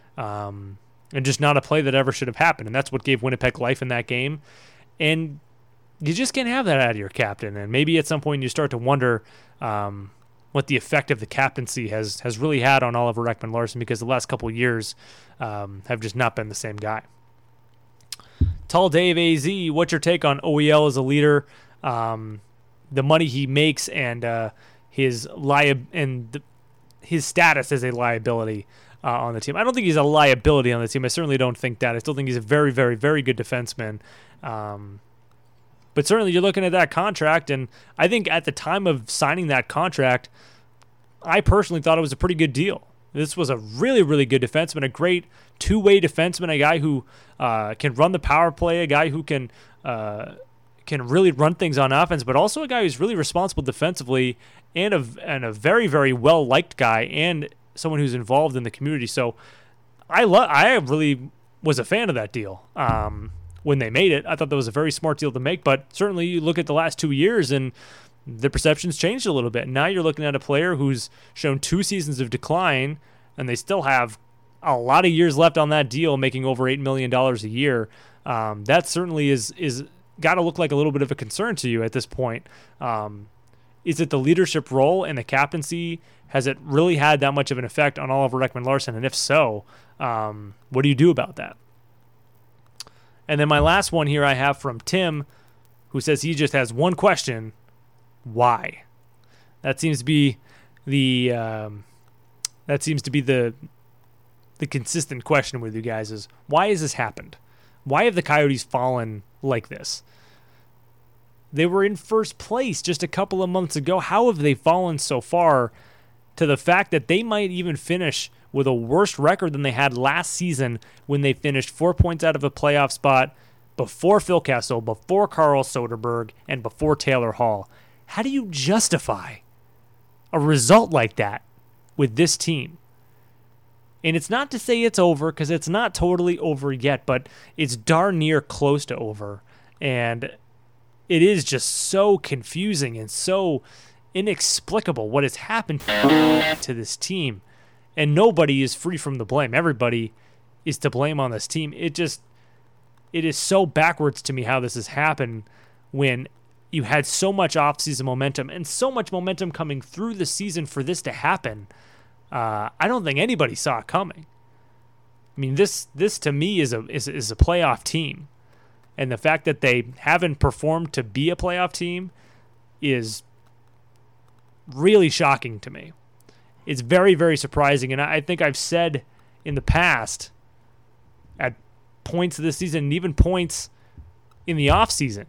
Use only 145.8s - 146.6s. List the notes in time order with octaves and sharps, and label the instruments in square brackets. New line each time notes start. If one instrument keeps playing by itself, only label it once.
[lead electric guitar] G#2
[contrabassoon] C#3
[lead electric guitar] B2 [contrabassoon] D#3
[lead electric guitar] D#3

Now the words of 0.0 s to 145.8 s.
um, and just not a play that ever should have happened. And that's what gave Winnipeg life in that game. And you just can't have that out of your captain. And maybe at some point you start to wonder um, what the effect of the captaincy has has really had on Oliver Ekman Larsson because the last couple years um, have just not been the same guy. Tall Dave AZ, what's your take on OEL as a leader? um, the money he makes and uh, his liab and the, his status as a liability uh, on the team. I don't think he's a liability on the team. I certainly don't think that. I still think he's a very, very, very good defenseman. Um, but certainly, you're looking at that contract, and I think at the time of signing that contract, I personally thought it was a pretty good deal. This was a really, really good defenseman, a great two-way defenseman, a guy who uh, can run the power play, a guy who can uh, can really run things on offense, but also a guy who's really responsible defensively and a, and a very, very well liked guy and someone who's involved in the community. So I love, I really was a fan of that deal um, when they made it. I thought that was a very smart deal to make, but certainly you look at the last two years and the perceptions changed a little bit. Now you're looking at a player who's shown two seasons of decline and they still have a lot of years left on that deal, making over $8 million a year. Um, that certainly is, is got to look like a little bit of a concern to you at this point. Um, is it the leadership role and the captaincy? Has it really had that much of an effect on Oliver Ekman Larsson? And if so, um, what do you do about that? And then my last one here I have from Tim, who says he just has one question: Why? That seems to be the um, that seems to be the the consistent question with you guys is why has this happened? Why have the Coyotes fallen like this? They were in first place just a couple of months ago. How have they fallen so far to the fact that they might even finish with a worse record than they had last season when they finished four points out of a playoff spot before Phil Kessel, before Carl Soderberg, and before Taylor Hall? How do you justify a result like that with this team? And it's not to say it's over because it's not totally over yet, but it's darn near close to over. And it is just so confusing and so inexplicable what has happened